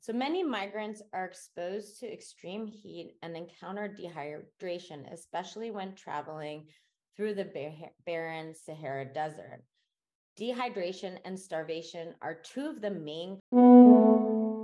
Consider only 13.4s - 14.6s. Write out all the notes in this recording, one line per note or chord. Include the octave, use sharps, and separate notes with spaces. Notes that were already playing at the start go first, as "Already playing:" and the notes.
B3
A3